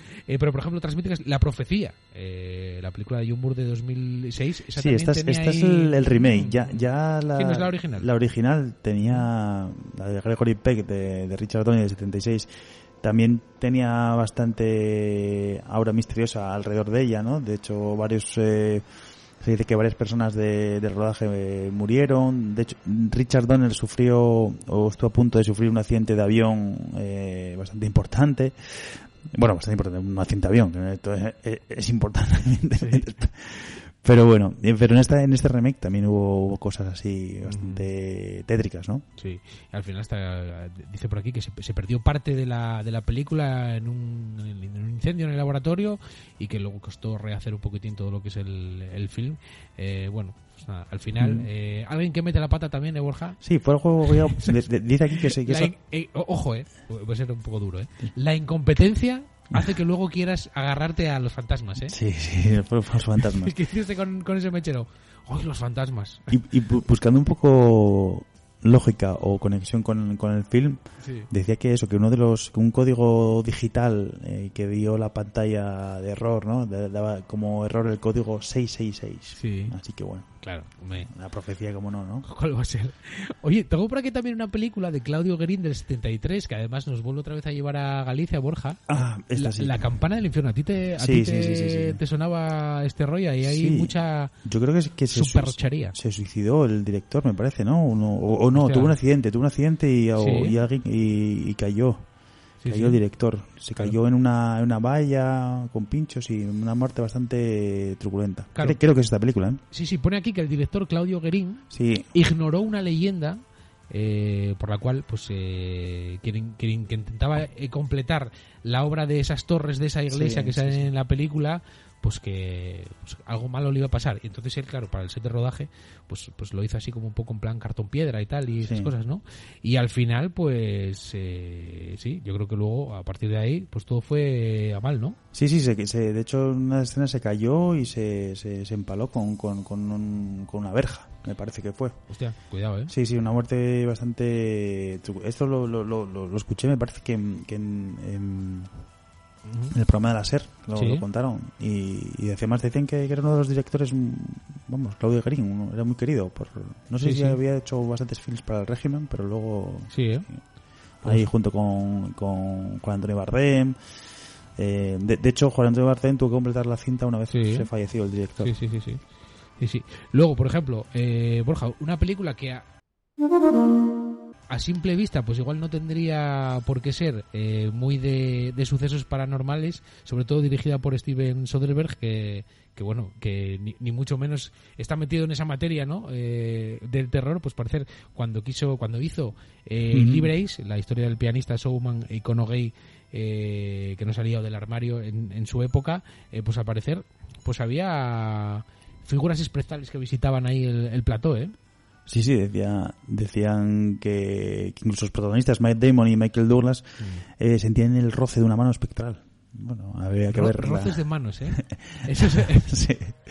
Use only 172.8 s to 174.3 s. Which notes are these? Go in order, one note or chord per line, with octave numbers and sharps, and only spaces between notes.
D4
F4
D#4
A#3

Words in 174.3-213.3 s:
a simple vista, pues igual no tendría por qué ser eh, muy de, de sucesos paranormales, sobre todo dirigida por Steven Soderbergh, que, que bueno, que ni, ni mucho menos está metido en esa materia, ¿no? Eh, del terror, pues parecer cuando quiso, cuando hizo eh. Libre Ace, la historia del pianista showman icono gay eh, que no salía del armario en, en su época, eh, pues al parecer, pues había figuras espectrales que visitaban ahí el, el plató, ¿eh? Sí, sí, decía, decían que, que incluso los protagonistas, Mike Damon y Michael Douglas, Mm. eh, sentían el roce de una mano espectral. Bueno, había que Ro- ver. roces de manos, ¿eh? Eso es, sí.